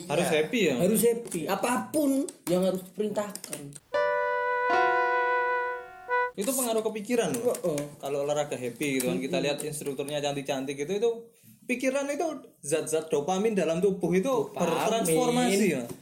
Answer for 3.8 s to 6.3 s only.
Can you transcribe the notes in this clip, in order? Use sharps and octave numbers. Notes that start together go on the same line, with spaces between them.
B4 D5
F4 F#4
B4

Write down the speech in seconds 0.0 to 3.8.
Iya. Harus happy ya. Harus happy. Apa pun yang harus diperintahkan.